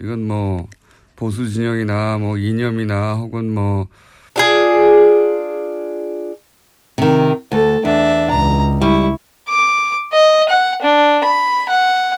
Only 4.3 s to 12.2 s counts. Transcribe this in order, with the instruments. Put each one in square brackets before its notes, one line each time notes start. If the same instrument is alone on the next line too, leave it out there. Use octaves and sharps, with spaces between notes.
[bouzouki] D4 F4 G#4
[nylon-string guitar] C3 D#3
[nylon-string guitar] D2 [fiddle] A4
[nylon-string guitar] E2 [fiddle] D4 E5
[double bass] C#2 [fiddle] A#5
[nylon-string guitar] G3 [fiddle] E4 C#6
[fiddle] D6
D#5
F#5
D4
B5
F#5